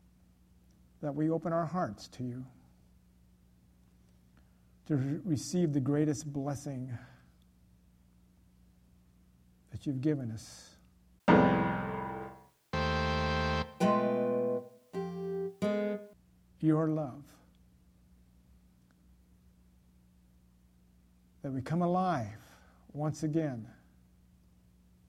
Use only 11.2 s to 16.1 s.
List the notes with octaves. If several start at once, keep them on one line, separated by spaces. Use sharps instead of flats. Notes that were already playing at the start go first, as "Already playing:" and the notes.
C2 F2 A2 G#3 B3
D#2 A3 C5 G5
B2 G#3 A3 F4 B4 G5
F2 G4
G#3 B3 A4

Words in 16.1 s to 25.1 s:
your love. That we come alive once again.